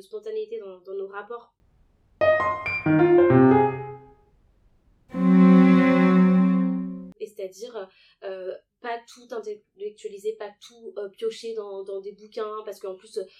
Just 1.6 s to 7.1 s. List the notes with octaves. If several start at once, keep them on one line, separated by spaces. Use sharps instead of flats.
D#5
C6
D7
D#3
F4
C5
C3
G#4
F#3 C4